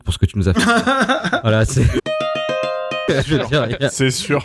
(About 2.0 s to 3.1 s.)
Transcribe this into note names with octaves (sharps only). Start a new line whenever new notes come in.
D#5
F5
D#5
C5
F5
D#5